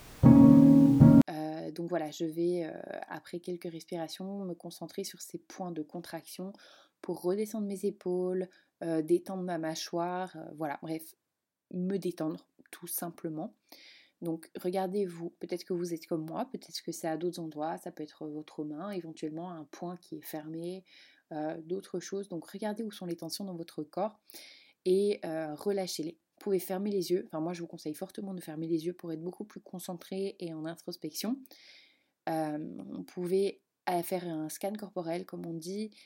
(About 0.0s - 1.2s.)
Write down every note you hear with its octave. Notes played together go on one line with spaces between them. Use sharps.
C3 D#3 A#3 C#4
C3 D#3 A#3 C#4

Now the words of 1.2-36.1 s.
Donc voilà, je vais, après quelques respirations, me concentrer sur ces points de contraction pour redescendre mes épaules, détendre ma mâchoire, voilà, bref, me détendre tout simplement. Donc regardez-vous, peut-être que vous êtes comme moi, peut-être que c'est à d'autres endroits, ça peut être votre main, éventuellement un point qui est fermé, euh, d'autres choses. Donc regardez où sont les tensions dans votre corps et euh, relâchez-les. Vous pouvez fermer les yeux. Enfin, moi, je vous conseille fortement de fermer les yeux pour être beaucoup plus concentré et en introspection. Euh, vous pouvez faire un scan corporel, comme on dit,